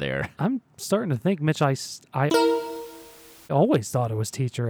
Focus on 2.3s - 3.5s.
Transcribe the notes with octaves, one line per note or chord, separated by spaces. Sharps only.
E4 A#4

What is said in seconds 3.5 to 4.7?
always thought it was teacher.